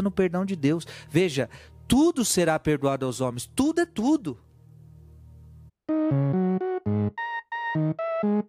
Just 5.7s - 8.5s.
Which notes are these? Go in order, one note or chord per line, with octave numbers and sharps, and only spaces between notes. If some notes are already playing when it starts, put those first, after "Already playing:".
D#4
C#3
F#3
F#4
G#2
A#5
A#5
D#3
E5
G#3